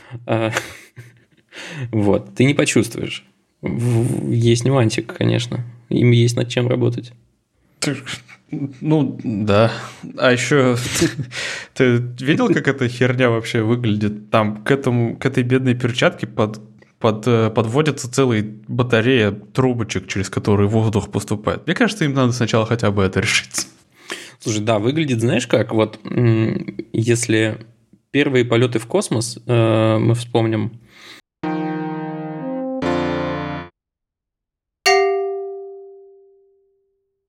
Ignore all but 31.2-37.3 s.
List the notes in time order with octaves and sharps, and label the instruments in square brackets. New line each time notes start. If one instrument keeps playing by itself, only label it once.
[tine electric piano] D#3 G5 [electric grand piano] F3 D#4
[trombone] C4
[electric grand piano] F2 F4 [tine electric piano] D3 D4 [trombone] C4
[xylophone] G4 F5 F#5 A#6 C7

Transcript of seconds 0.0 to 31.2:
э, вот, ты не почувствуешь. Есть нюансик, конечно. Им есть над чем работать. Ну, да. А еще ты видел, как эта херня вообще выглядит? Там к, этому, к этой бедной перчатке под, под, э, подводятся целые батарея трубочек, через которые воздух поступает. Мне кажется, им надо сначала хотя бы это решить. Слушай, да, выглядит, знаешь как, вот если первые полеты в космос э, мы вспомним